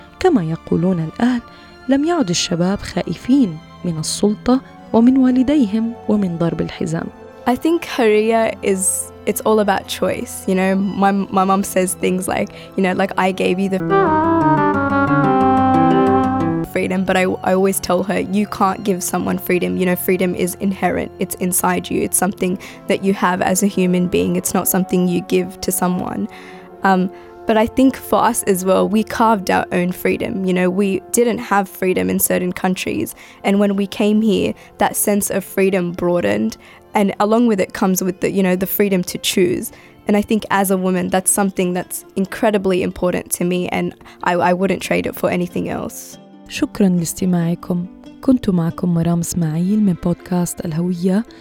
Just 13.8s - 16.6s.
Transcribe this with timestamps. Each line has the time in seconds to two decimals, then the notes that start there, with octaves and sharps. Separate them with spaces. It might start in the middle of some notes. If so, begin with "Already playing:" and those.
Already playing: E3
13.90 G3 G4
14.07 G2 D#4
14.23 G2 E4
14.41 D3 D#4
14.57 G3 D4
14.73 G2 C#4
14.90 G2 C#4
15.07 D3 C#4
15.24 G3 C4
15.41 G2
15.57 G2
15.74 E3
15.91 G3
16.07 G2
16.24 G2
16.40 E3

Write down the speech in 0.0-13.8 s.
كما يقولون الأهل لم يعد الشباب خائفين من السلطة ومن والديهم ومن ضرب الحزام I think Haria is it's all about choice. You know, my my mom says things like, you know, like I gave you the